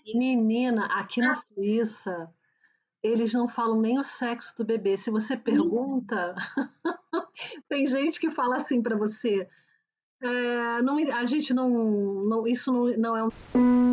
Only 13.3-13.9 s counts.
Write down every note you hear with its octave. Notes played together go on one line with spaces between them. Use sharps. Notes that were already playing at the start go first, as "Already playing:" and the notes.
B3